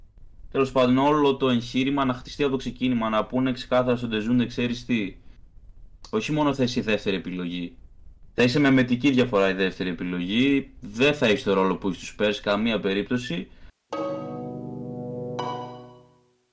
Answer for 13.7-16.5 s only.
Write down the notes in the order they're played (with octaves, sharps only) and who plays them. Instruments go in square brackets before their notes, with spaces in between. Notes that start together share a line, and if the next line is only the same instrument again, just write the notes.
[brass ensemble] G1 D#2 B2 [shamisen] D#4 E4 C#5
[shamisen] F#4 B5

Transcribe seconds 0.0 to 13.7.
Τέλος πάντων, όλο το εγχείρημα να χτιστεί από το ξεκίνημα. Να πούνε ξεκάθαρα στον Ντεζούντε, ξέρεις τι. Όχι μόνο θα είσαι η δεύτερη επιλογή. Θα είσαι με μετική διαφορά η δεύτερη επιλογή. Δεν θα έχεις το ρόλο που έχεις τους Spurs καμία περίπτωση.